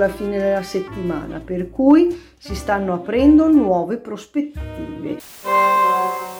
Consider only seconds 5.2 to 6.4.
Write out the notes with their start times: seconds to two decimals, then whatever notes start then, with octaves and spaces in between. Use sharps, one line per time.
5.45 G3 C5
5.82 F#3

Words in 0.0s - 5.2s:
la fine della settimana, per cui si stanno aprendo nuove prospettive